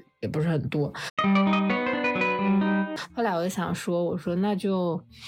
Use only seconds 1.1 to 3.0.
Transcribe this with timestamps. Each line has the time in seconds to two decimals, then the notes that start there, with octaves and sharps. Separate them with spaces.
1.19 D#5
1.24 G3
1.35 D5
1.47 D#4
1.53 D#5
1.70 B3 C#5
1.86 C5
1.93 D4
2.04 B4
2.15 F#3
2.21 B4
2.39 G3
2.61 D#4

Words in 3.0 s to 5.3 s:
后来我就想说，我说那就